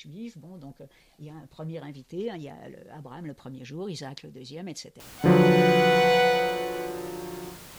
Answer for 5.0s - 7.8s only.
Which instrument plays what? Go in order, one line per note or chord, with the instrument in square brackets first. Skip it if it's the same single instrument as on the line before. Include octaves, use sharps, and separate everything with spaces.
[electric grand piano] D3 F3 F#3 [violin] B4 F#5